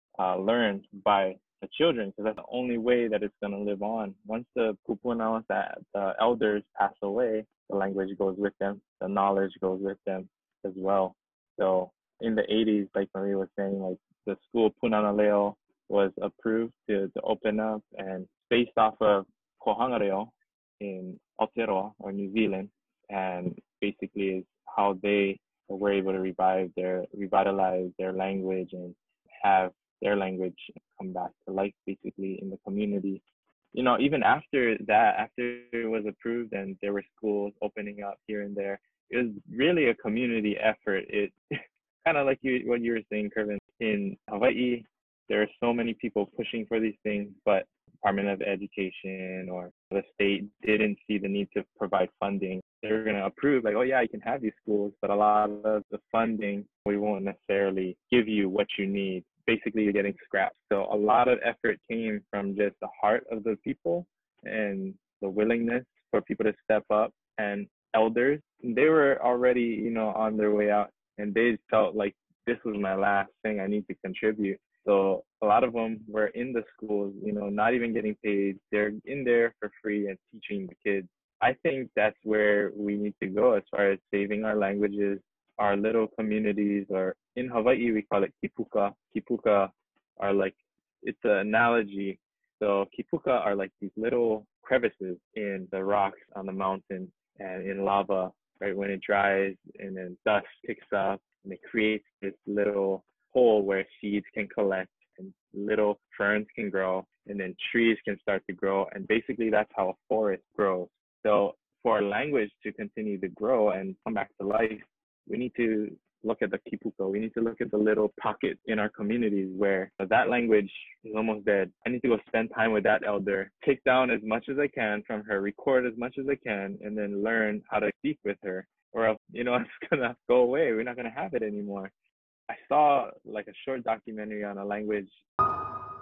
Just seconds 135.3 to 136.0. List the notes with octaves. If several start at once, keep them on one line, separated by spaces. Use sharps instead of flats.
D#6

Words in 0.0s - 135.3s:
uh, learned by the children because that's the only way that it's going to live on. Once the pupunawas, the elders pass away, the language goes with them, the knowledge goes with them as well. So in the 80s, like Marie was saying, like the school Punana Leo was approved to, to open up and based off of Kohanga Reo in Aotearoa or New Zealand, and basically is how they were able to revive their revitalize their language and have their language come back to life basically in the community. You know, even after that, after it was approved and there were schools opening up here and there, it was really a community effort. It kind of like you what you were saying, Kervin. In Hawaii, there are so many people pushing for these things, but Department of Education or the state didn't see the need to provide funding. They were going to approve, like, oh yeah, you can have these schools, but a lot of the funding we won't necessarily give you what you need. Basically, you're getting scrapped. So a lot of effort came from just the heart of the people and the willingness for people to step up and elders. They were already, you know, on their way out, and they felt like this was my last thing I need to contribute. So a lot of them were in the schools, you know, not even getting paid. They're in there for free and teaching the kids. I think that's where we need to go as far as saving our languages, our little communities, or in Hawaii, we call it kipuka. Kipuka are like it's an analogy. So kipuka are like these little crevices in the rocks on the mountain and in lava, right? When it dries and then dust picks up and it creates this little hole where seeds can collect and little ferns can grow and then trees can start to grow. And basically that's how a forest grows. So for language to continue to grow and come back to life, we need to look at the kipuka. We need to look at the little pocket in our communities where that language is almost dead. I need to go spend time with that elder, take down as much as I can from her, record as much as I can, and then learn how to speak with her. Or else, you know, it's gonna go away. We're not gonna have it anymore. I saw like a short documentary on a language